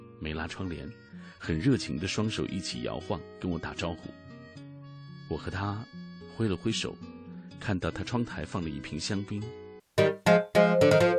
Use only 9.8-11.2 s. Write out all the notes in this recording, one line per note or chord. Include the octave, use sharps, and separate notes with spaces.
D#3 G3
F3 G#3
F3 G#3
D3
D#3
F3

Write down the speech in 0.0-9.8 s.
没拉窗帘，很热情的双手一起摇晃，跟我打招呼。我和他挥了挥手，看到他窗台放了一瓶香槟，